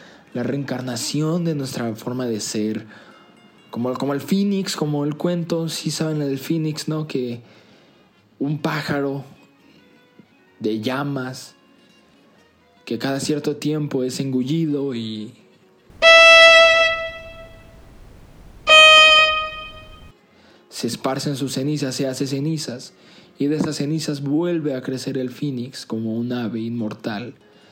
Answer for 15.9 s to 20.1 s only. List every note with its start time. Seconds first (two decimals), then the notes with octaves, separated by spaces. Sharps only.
16.03 E5
18.68 D#5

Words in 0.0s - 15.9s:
la reencarnación de nuestra forma de ser como, como el Phoenix, como el cuento, si saben el Phoenix, ¿no? Que un pájaro de llamas que cada cierto tiempo es engullido y